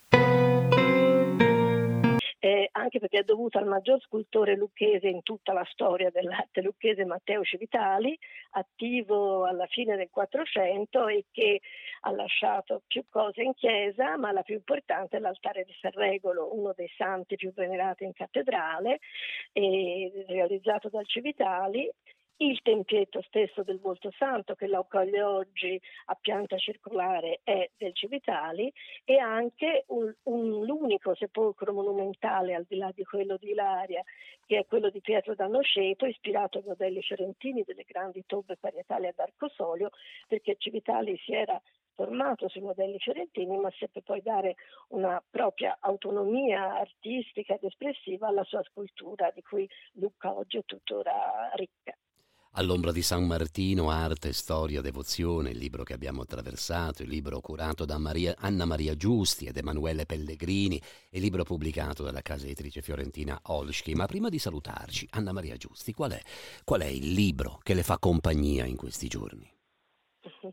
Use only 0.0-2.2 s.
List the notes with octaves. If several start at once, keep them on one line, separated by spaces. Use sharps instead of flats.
C3 F3 B3 B4
B4
C#3 F#3 C4 C5
A#2 F3 A#3 A#4
C3 A#3